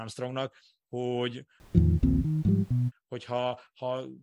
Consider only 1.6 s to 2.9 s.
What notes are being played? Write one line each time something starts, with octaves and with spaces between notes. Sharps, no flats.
E2 A2 D#3 F3
A#1 D#2 A#2 C4
D#3
G#2 F3 G3
B2